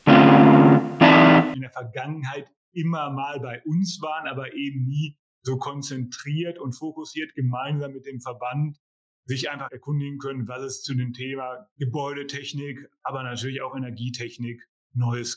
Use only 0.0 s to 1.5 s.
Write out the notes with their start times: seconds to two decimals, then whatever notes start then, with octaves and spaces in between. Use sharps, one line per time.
0.07 D3 A3 C4 C#4 F4
1.01 E3 C4 D#4 D5 E5 A5